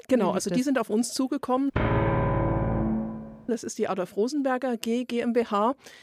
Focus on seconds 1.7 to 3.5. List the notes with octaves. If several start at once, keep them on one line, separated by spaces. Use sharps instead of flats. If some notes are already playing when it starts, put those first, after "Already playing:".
D1 A1 C3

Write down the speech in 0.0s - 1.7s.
Genau, also die sind auf uns zugekommen.